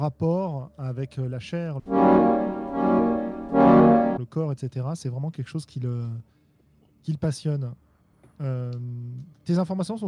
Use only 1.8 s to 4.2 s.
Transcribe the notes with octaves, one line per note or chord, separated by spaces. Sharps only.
F#2 D#3 G3 A#3 C#4
F#2 D#3 G3 A#3 C#4
F#2 D#3 G3 A#3 C#4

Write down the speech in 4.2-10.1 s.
le corps, etc., c'est vraiment quelque chose qui le, qui le passionne. Euh, tes informations sont